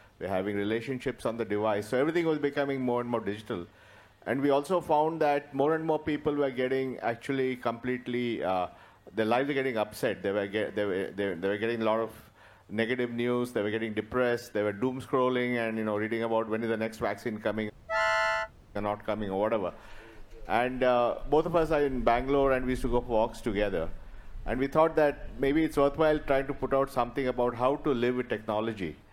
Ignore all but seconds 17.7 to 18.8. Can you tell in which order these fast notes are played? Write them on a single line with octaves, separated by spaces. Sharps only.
E5 A5 F6 C6 F#6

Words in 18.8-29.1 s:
or not coming or whatever. And uh, both of us are in Bangalore and we used to go for walks together. And we thought that maybe it's worthwhile trying to put out something about how to live with technology.